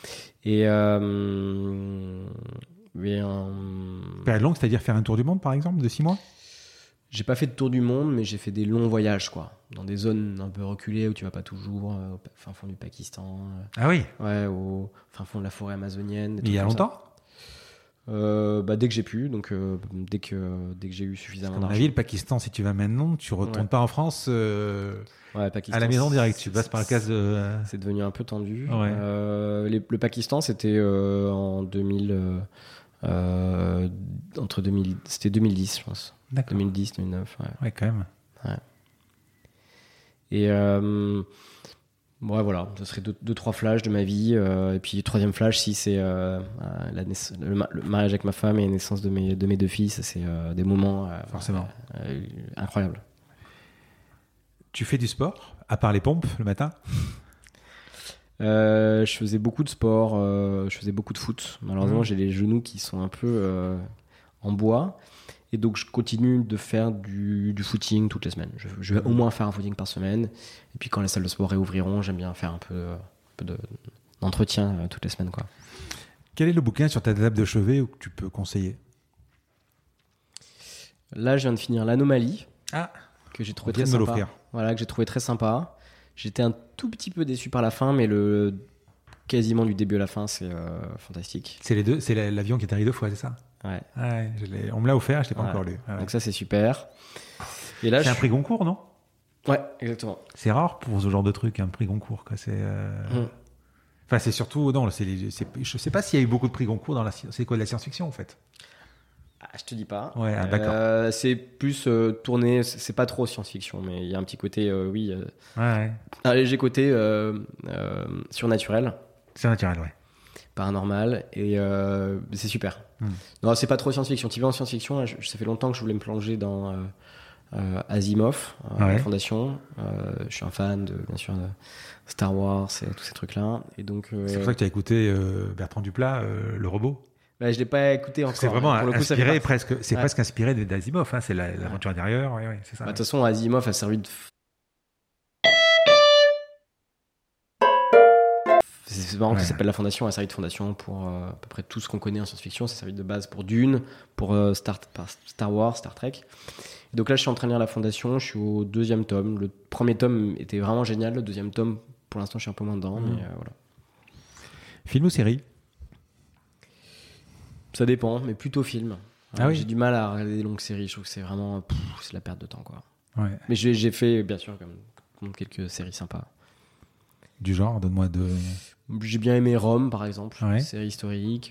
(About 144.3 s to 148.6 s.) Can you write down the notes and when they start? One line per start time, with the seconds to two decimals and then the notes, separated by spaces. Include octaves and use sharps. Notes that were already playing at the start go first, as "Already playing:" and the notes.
145.45 E5
145.87 D5
147.61 C5 C#5 B5
147.93 A#4 D5 F5
148.46 F4 C5 E5 F5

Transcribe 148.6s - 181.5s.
C'est marrant Ouais. qu'il s'appelle la Fondation, a servi de fondation pour euh, à peu près tout ce qu'on connaît en science-fiction. Ça servi de base pour Dune, pour euh, Star, Star Wars, Star Trek. Et donc là, je suis en train de lire la Fondation. Je suis au deuxième tome. Le premier tome était vraiment génial. Le deuxième tome, pour l'instant, je suis un peu moins dedans, Mhm. mais euh, voilà. Film ou série? Ça dépend, mais plutôt film. Ah oui. J'ai du mal à regarder des longues séries. Je trouve que c'est vraiment c'est la perte de temps, quoi. ouais. Mais j'ai j'ai fait, bien sûr, comme, comme quelques séries sympas. Du genre, donne-moi deux. J'ai bien aimé Rome, par exemple, Ouais. série historique.